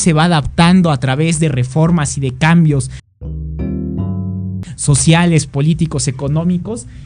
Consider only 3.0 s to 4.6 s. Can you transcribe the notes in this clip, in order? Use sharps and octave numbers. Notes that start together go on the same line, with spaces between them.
C#2 C3 D#3
D#2 D#3 G3 C4 F4
G2 D3 F#3